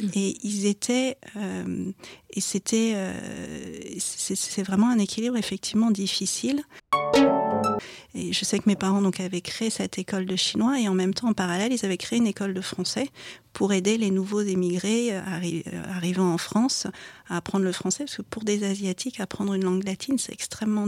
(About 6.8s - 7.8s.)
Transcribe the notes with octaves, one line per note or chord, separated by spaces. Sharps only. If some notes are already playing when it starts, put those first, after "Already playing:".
D3 C#6
C#4 A4 A#4
F#3 A3 G5
G#2
E6